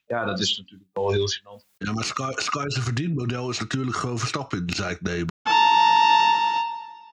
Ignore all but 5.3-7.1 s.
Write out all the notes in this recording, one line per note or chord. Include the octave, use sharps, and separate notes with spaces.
A5 A#5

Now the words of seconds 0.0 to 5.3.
Ja, dat is natuurlijk wel heel gênant. Ja, maar Sky, Sky's verdienmodel is natuurlijk gewoon verstappen in de zaak nemen.